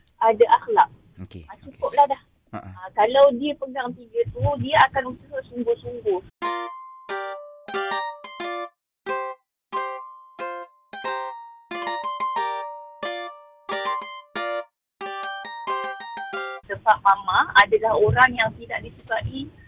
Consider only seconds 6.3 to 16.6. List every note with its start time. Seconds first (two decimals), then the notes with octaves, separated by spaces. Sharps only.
6.42 F4 A#4 D5 C6
7.09 G4 A#4 D5
7.68 G5
7.74 G4 D5 F5
7.91 A#5
8.24 C6
8.40 F4 D5
9.06 G4 C5
9.72 G4 C5 C6
10.39 F4 C5
10.93 G5
11.04 G4 C5 A#5
11.71 F4 D5
11.82 C6
11.87 A#5
12.03 C6
12.20 C6
12.36 G4 A#4 D5 A#5
13.03 F4 D5
13.69 G4 A#4 D5 D6
13.85 C6
14.01 C6
14.35 F4 A#4 D5
15.01 G4
15.06 D5
15.23 G5
15.45 A#5
15.67 G4 C5 C6
15.84 G5
16.00 A#5
16.17 G5
16.33 G4 C5 F5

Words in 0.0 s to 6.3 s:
ada akhlak. Okey. Uh, cukuplah dah. Ha, ha. Uh, kalau dia pegang tiga tu, dia akan usaha sungguh-sungguh